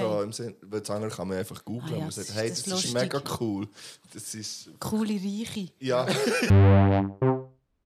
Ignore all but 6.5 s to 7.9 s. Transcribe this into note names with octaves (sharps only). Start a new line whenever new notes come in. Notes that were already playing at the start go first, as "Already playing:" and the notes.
Already playing: G2
C3